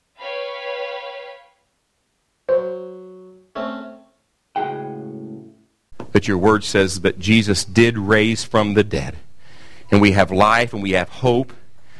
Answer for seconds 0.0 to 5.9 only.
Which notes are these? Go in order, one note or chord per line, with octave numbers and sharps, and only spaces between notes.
B4 C#5 F5 G5 B5
F#3 C5
A3 C4 C#4
C#2 A2 F#4 G#4 F#5 G5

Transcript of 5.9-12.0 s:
that your word says that Jesus did raise from the dead. And we have life and we have hope.